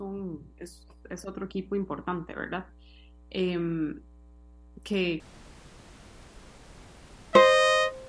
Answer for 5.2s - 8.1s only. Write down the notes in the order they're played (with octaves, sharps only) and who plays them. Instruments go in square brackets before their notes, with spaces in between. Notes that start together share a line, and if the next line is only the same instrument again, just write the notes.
[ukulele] C5 [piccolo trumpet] D#5